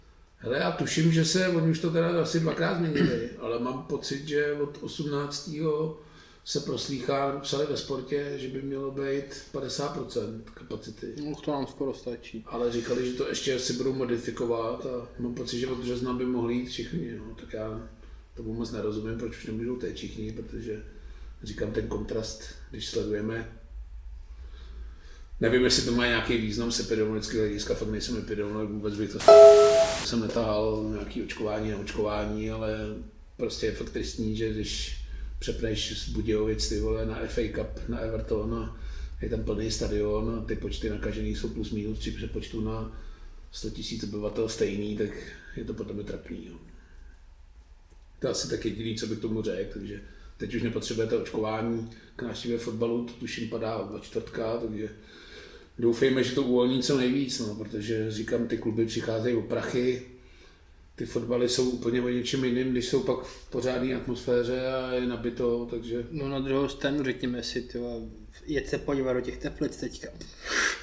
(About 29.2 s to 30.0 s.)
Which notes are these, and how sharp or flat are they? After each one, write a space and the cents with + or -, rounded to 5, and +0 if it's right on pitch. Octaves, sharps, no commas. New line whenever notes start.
G#4 +0 E5 +0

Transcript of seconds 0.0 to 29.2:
Hele, já tuším, že se, oni už to teda asi dvakrát změnili, ale mám pocit, že od 18. se proslýchá, psali ve sportě, že by mělo být 50% kapacity. No, to nám skoro stačí. Ale říkali, že to ještě si budou modifikovat a mám pocit, že od března by mohli jít všichni. No. Tak já tomu moc nerozumím, proč už nemůžou teď všichni, protože říkám ten kontrast, když sledujeme Nevím, jestli to má nějaký význam z epidemiologického hlediska, fakt nejsem epidemiolog, vůbec bych to